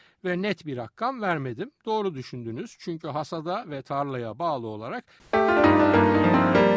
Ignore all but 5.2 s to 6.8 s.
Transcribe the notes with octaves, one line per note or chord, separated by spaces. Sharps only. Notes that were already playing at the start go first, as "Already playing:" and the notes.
A3 G4
F4
D4
G2 D#4
D4
G2 A#3
D#4
F3
C4
G3 A#3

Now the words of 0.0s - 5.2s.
ve net bir rakam vermedim. Doğru düşündünüz çünkü hasada ve tarlaya bağlı olarak